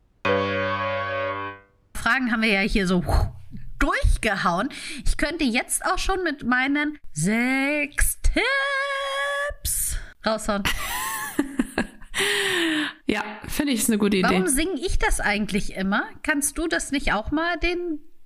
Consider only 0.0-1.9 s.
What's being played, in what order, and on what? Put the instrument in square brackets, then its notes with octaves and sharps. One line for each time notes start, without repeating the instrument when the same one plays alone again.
[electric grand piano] G2 [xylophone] B4 D#7 [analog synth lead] C#5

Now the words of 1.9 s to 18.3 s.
Fragen haben wir ja hier so durchgehauen. Ich könnte jetzt auch schon mit meinen sechs Tipps raushauen. ja, finde ich ist eine gute Idee. Warum singe ich das eigentlich immer? Kannst du das nicht auch mal den